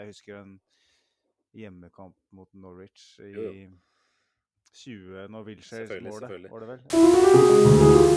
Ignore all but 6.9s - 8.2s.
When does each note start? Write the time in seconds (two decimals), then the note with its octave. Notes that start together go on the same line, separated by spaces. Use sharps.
6.93 E4
7.03 F4
7.13 F#4
7.23 G4
7.33 C#3 F#4 G#4
7.49 G#3
7.65 D2
7.79 E3 F#4 G#4
7.95 F4 G4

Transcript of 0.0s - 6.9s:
Jeg husker en hjemmekamp mot Norwich i jo, jo 20 når Wilshere-målet, var det vel.